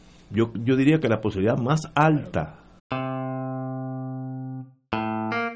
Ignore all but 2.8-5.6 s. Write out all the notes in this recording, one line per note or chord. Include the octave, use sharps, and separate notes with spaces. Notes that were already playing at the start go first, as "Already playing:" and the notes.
C3
A2
A#3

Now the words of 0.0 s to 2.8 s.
yo, yo diría que la posibilidad más alta,